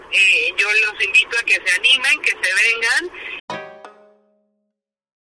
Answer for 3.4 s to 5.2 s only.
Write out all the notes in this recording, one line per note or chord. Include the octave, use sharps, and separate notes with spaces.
F#3 G4 C#5 D#5 B5
G#3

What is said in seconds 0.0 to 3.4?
Eh, yo los invito a que se animen, que se vengan.